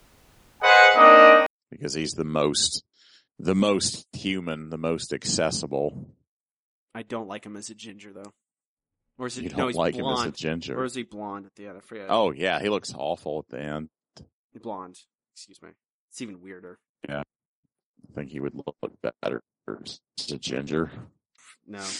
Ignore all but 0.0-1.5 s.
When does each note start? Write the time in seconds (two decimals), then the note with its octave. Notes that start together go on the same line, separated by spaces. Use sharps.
0.62 G#4 B4 C5 D#5 F#5 G#5
0.96 A#3 C4 D4 D#4 D#5